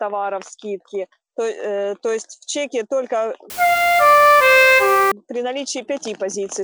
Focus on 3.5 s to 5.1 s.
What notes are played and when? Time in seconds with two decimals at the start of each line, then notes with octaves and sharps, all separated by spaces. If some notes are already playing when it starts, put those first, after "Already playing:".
3.60 F5
4.01 D5
4.41 C5
4.81 G4